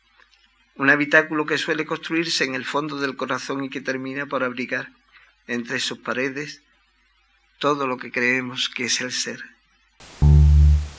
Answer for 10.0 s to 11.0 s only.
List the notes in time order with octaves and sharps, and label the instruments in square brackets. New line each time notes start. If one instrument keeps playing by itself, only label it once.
[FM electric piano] D2